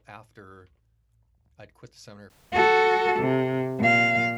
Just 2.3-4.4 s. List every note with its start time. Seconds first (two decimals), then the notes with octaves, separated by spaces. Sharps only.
2.52 F#4 A4
3.19 C3
3.79 A#2 F5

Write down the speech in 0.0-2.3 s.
after I'd quit the seminary